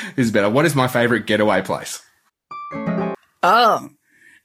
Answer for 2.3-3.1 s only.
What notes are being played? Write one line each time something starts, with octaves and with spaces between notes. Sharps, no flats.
D6
A3 C#4 C#5 C7
F3 G#3 F4 D#5 E5
G4 A4 C5 D#5 G#5 C#6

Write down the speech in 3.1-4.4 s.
Oh,